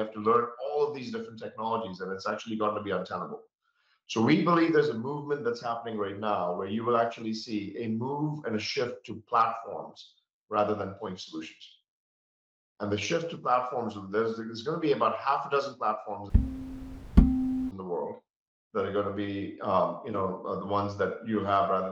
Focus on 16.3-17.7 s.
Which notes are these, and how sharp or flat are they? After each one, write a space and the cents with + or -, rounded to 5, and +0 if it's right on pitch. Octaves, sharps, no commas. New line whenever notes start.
C4 +10
C4 -20